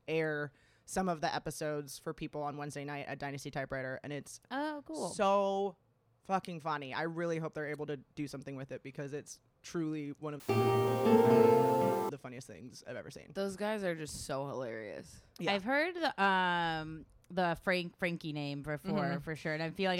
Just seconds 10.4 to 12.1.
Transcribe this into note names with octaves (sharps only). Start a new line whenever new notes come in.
A#2 D#4 G4
A#2
C4
A#3 A4
A#4
C3
F4 A4
C3
C4
G3